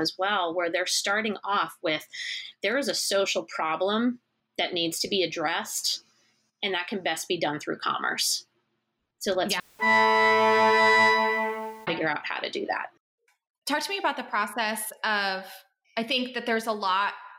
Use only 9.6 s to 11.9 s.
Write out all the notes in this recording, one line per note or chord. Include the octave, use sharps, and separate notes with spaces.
A3 B5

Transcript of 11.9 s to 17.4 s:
figure out how to do that. Talk to me about the process of, I think that there's a lot